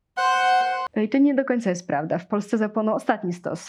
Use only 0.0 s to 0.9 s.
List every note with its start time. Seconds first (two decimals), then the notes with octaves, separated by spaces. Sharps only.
0.17 C5 F#5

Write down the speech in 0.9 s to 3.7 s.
i to nie do końca jest prawda. W Polsce zapłonął ostatni stos